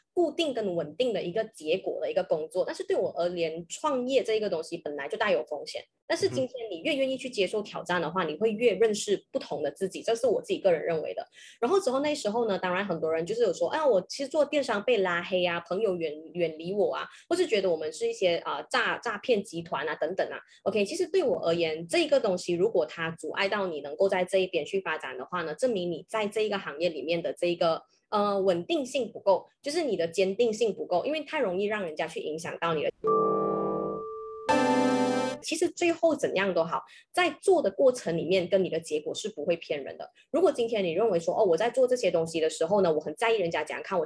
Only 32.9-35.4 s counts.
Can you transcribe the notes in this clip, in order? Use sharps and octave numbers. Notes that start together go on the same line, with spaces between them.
D#2 E3 G3 A4 D6
C3 G#3 B3 C4 D4 A5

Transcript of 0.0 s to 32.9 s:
固定跟稳定的一个结果的一个工作？但是对我而言，创业这一个东西本来就带有风险。但是今天你越愿意去接受挑战的话，你会越认识不同的自己，这是我自己个人认为的。然后之后那时候呢，当然很多人就是有说，哎呀，我其实做电商被拉黑啊，朋友远远离我啊，或是觉得我们是一些啊诈诈骗集团啊等等啊。OK，其实对我而言，这个东西如果它阻碍到你能够在这一边去发展的话呢，证明你在这一个行业里面的这一个。呃，稳定性不够，就是你的坚定性不够，因为太容易让人家去影响到你了。